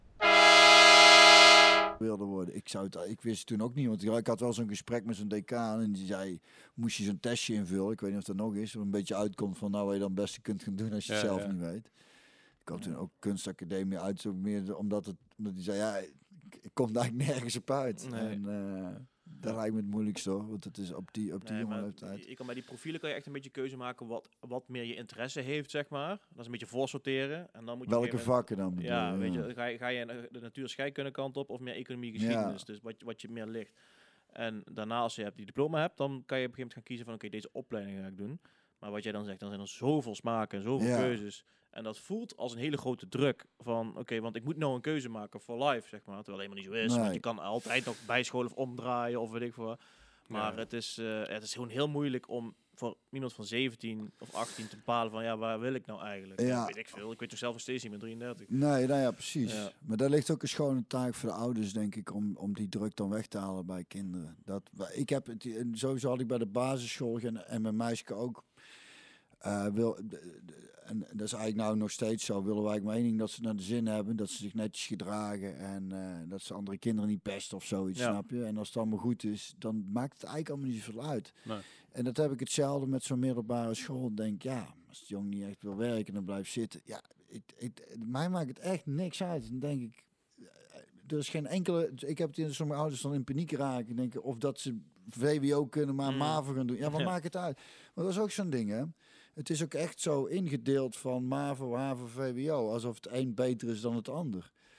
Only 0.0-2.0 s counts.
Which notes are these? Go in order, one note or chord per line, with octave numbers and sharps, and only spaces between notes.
G3 E4 G#4 D#5 F5 G#5